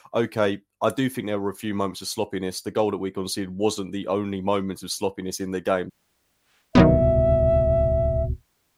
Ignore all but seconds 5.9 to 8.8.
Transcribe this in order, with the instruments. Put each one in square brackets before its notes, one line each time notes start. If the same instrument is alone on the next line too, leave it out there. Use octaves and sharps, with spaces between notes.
[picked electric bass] D1 C2 B2 [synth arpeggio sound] D#3 F#3 B3 [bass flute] E5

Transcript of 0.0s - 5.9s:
okay, I do think there were a few moments of sloppiness. The goal that we conceded wasn't the only moment of sloppiness in the game.